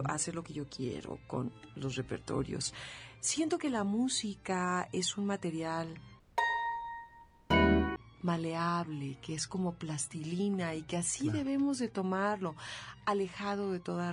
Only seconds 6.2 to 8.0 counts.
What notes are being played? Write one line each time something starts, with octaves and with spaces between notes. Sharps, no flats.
A#5
D#2 G3 G#3 C#4 E4 F#4 G4 B4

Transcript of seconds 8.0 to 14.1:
maleable, que es como plastilina y que así Claro. debemos de tomarlo, alejado de toda